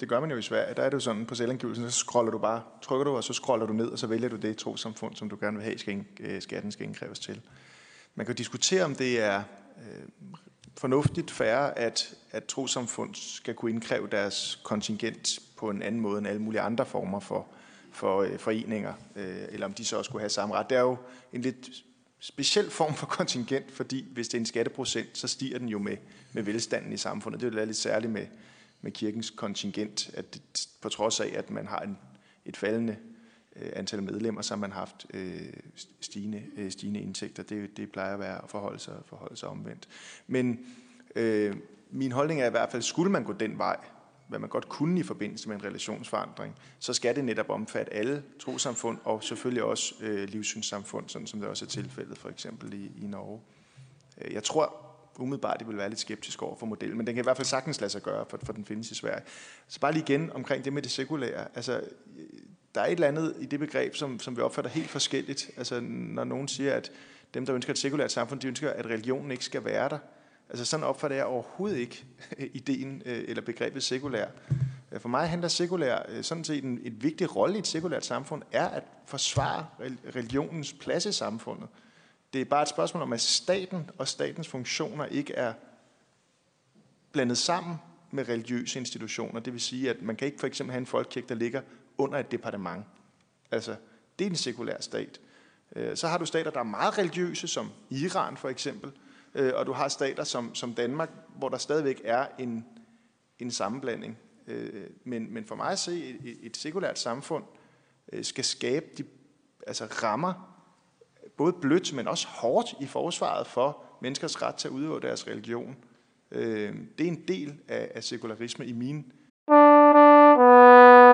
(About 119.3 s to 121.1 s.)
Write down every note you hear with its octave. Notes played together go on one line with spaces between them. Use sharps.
D4
D4
B3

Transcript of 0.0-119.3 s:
Det gør man jo i Sverige. Der er det jo sådan, på selvangivelsen, så scroller du bare, trykker du, og så scroller du ned, og så vælger du det trosamfund, som du gerne vil have, skal, øh, skatten skal indkræves til. Man kan diskutere, om det er øh, fornuftigt færre, at, at trosamfund skal kunne indkræve deres kontingent på en anden måde end alle mulige andre former for, for øh, foreninger, øh, eller om de så også skulle have samme ret. Det er jo en lidt speciel form for kontingent, fordi hvis det er en skatteprocent, så stiger den jo med, med velstanden i samfundet. Det er jo lidt særligt med, med kirkens kontingent, at det, på trods af, at man har en, et faldende Øh, antal medlemmer, så har man haft øh, stigende, øh, stigende indtægter. Det, det plejer at være at forholde sig, forholde sig omvendt. Men øh, min holdning er i hvert fald, skulle man gå den vej, hvad man godt kunne i forbindelse med en relationsforandring, så skal det netop omfatte alle trosamfund og selvfølgelig også øh, livssynssamfund, sådan som det også er tilfældet for eksempel i, i Norge. Øh, jeg tror umiddelbart, det vil være lidt skeptisk over for modellen, men den kan i hvert fald sagtens lade sig gøre, for, for den findes i Sverige. Så bare lige igen omkring det med det sekulære. Altså, der er et eller andet i det begreb, som, som vi opfatter helt forskelligt. Altså, når nogen siger, at dem, der ønsker et sekulært samfund, de ønsker, at religionen ikke skal være der. Altså sådan opfatter jeg overhovedet ikke øh, ideen øh, eller begrebet sekulær. Øh, for mig handler sekulær, sådan set en, et vigtig rolle i et sekulært samfund, er at forsvare religionens plads i samfundet. Det er bare et spørgsmål om, at staten og statens funktioner ikke er blandet sammen med religiøse institutioner. Det vil sige, at man kan ikke for eksempel have en folkekirke, der ligger under et departement. Altså, det er en sekulær stat. Øh, så har du stater, der er meget religiøse, som Iran for eksempel, øh, og du har stater som, som Danmark, hvor der stadigvæk er en, en sammenblanding. Øh, men, men for mig at se, et, et sekulært samfund skal skabe de altså rammer, både blødt, men også hårdt i forsvaret for menneskers ret til at udøve deres religion. Det er en del af, af sekularisme i min,